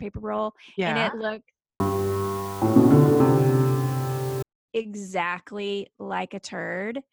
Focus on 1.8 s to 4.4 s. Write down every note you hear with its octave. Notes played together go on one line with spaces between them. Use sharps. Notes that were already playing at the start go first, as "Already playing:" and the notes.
Already playing: G2
A2
B2
D3
D3
C3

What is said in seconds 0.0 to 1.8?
paper roll, Yeah. and it looked